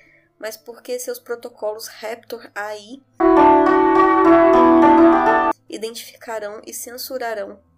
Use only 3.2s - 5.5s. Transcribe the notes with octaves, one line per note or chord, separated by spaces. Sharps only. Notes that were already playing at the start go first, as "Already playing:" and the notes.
Already playing: E4 F#4
D4
F#4
F#4
E4
B3
D4
E4
G4
A4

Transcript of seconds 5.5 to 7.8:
identificarão e censurarão